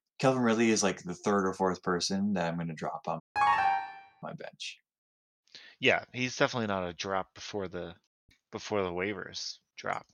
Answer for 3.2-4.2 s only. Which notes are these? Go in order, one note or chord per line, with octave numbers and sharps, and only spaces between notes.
G#5
C#6
A#5
A5
G5